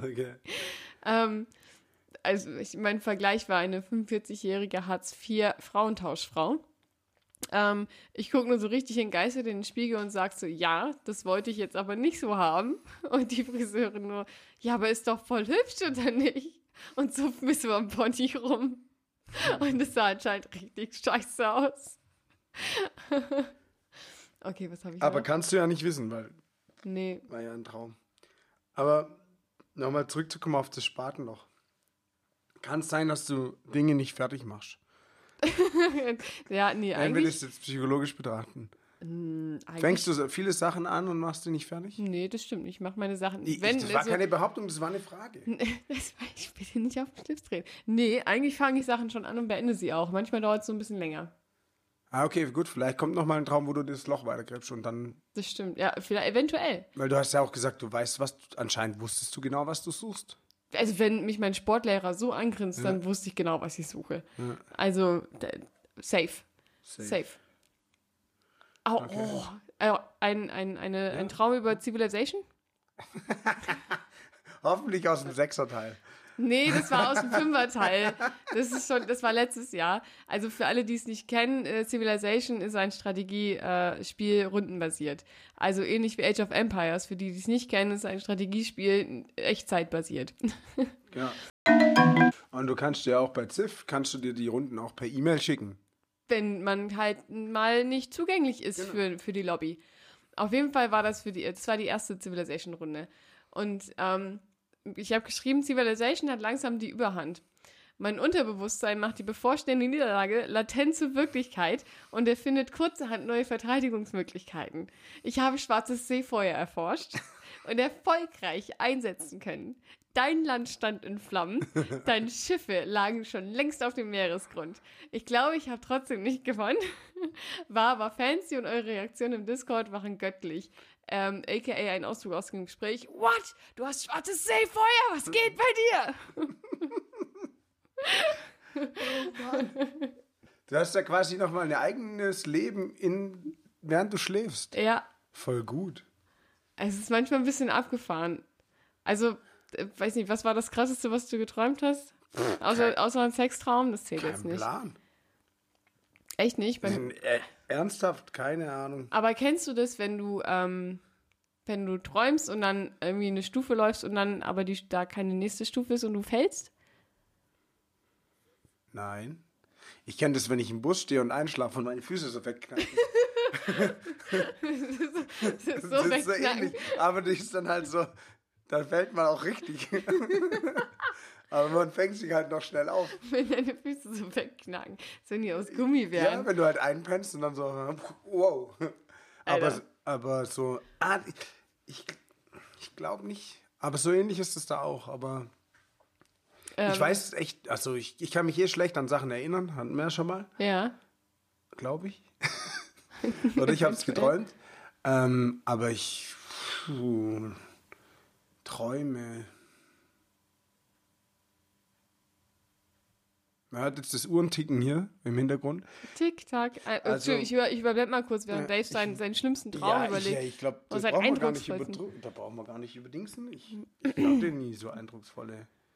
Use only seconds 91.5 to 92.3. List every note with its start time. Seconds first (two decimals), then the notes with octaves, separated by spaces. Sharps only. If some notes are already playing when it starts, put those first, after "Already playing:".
91.66 A#3 D4 D#4 E5
91.80 D#5
91.96 D#3 E3 B3 F#5 B5
92.17 B3 E4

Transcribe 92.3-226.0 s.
Und du kannst dir auch bei Ziff, kannst du dir die Runden auch per E-Mail schicken. wenn man halt mal nicht zugänglich ist Genau. für, für die Lobby. Auf jeden Fall war das für die, das war die erste Civilization-Runde. Und ähm, ich habe geschrieben, Civilization hat langsam die Überhand. Mein Unterbewusstsein macht die bevorstehende Niederlage latent zur Wirklichkeit und erfindet kurzerhand neue Verteidigungsmöglichkeiten. Ich habe schwarzes Seefeuer erforscht und erfolgreich einsetzen können. Dein Land stand in Flammen, deine Schiffe lagen schon längst auf dem Meeresgrund. Ich glaube, ich habe trotzdem nicht gewonnen, war aber fancy und eure Reaktionen im Discord waren göttlich. Ähm, AKA ein Ausdruck aus dem Gespräch. What? Du hast schwarzes Seefeuer? Was geht bei dir? Du hast ja quasi nochmal ein eigenes Leben, in, während du schläfst. Ja, Voll gut. Es ist manchmal ein bisschen abgefahren. Also, äh, weiß nicht, was war das Krasseste, was du geträumt hast? Außer, kein- außer ein Sextraum, das zählt jetzt nicht. Plan. Echt nicht? Bei, Äh, ernsthaft, keine Ahnung. Aber kennst du das, wenn du, ähm, wenn du träumst und dann irgendwie eine Stufe läufst und dann aber die, da keine nächste Stufe ist und du fällst? Nein. Ich kenne das, wenn ich im Bus stehe und einschlafe und meine Füße so wegknacken. Das ist so das ist so ähnlich. Aber das ist dann halt so, da fällt man auch richtig. Aber man fängt sich halt noch schnell auf. wenn deine Füße so wegknacken. Wenn die aus Gummi wären. Ja, wenn du halt einpennst und dann so, wow. Aber, Alter. aber so, ah, ich, ich glaube nicht. Aber so ähnlich ist es da auch. Aber Ähm, ich weiß es echt, also ich, ich kann mich eh schlecht an Sachen erinnern, hatten wir ja schon mal, Ja. glaube ich. Oder ich habe es geträumt. Ähm, aber ich puh, träume. Man hört jetzt das Uhrenticken hier im Hintergrund. Tick-Tack. Äh, Also- ich, über, ich überblende mal kurz, während Dave seinen, seinen schlimmsten Traum ja, überlegt. Ich, ja, ich glaube, da seinen brauchen wir gar nicht eindrucksvollsten. über, da brauchen wir gar nicht über Dingsen. Ich, ich glaube dir nie so eindrucksvolle.